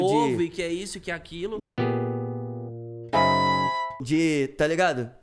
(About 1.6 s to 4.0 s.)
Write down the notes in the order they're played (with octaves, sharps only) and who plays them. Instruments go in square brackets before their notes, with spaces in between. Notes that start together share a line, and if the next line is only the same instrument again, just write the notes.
[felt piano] A#2 [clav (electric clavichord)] B3 G4 G#4
[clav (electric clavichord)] F#2 C#3 D#4 [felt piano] C5 E5 G#5 [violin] B5